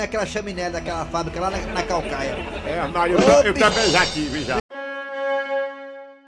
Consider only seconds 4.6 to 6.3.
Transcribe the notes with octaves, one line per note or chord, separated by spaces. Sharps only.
C#4
C#4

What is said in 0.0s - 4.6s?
aquela chaminé daquela fábrica lá na, na Calcaia. É, Maria, eu, eu também já tive, já.